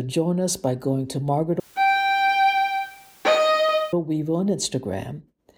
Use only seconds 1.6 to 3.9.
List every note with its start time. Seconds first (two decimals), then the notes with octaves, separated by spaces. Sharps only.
1.77 G5
3.25 D#5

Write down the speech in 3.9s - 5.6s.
O. Weaver on Instagram